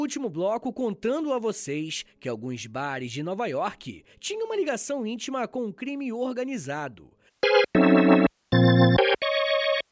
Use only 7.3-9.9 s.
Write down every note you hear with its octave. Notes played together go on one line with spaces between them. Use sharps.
G#4 B4 C5 G#5 F6
F#3 C4 C#4 D#4 A4 E5
A#2 F3 C4 A6
G4 A#4 C5 C#5 G5 G#5
C#5 D#5 C#6